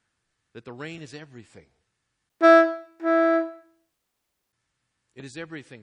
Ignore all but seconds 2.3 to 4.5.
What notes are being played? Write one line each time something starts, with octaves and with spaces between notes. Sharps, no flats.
E4
E4